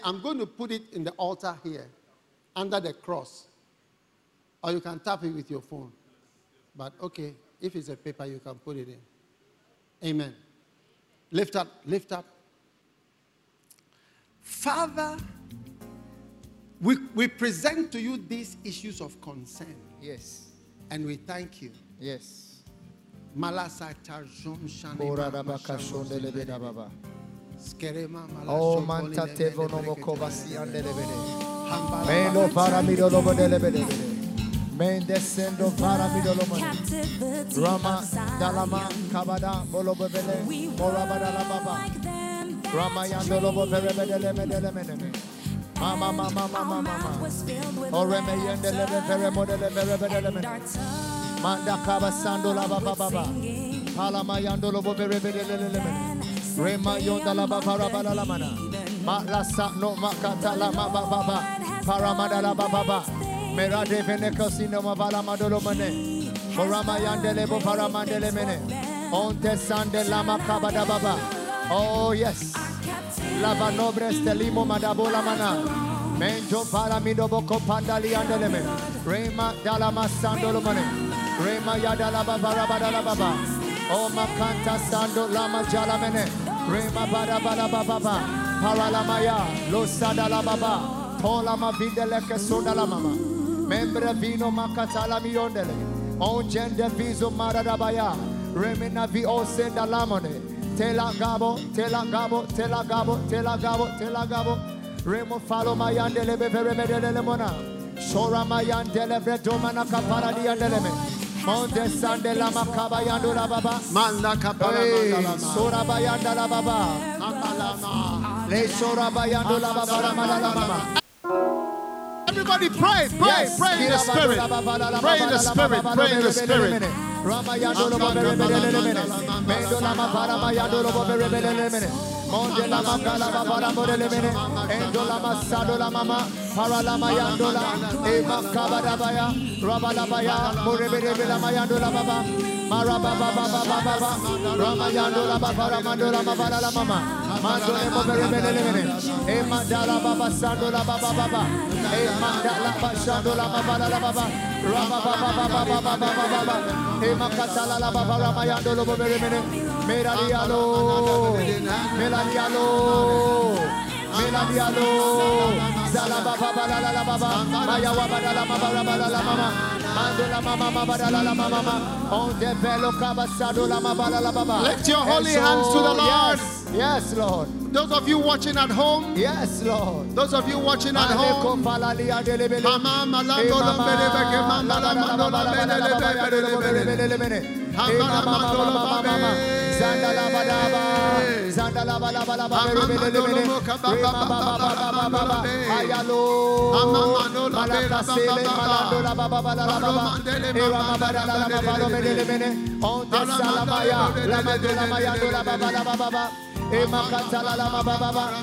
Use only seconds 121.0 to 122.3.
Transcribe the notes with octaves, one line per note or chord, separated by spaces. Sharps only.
F4
F#3
E4
B3
G#3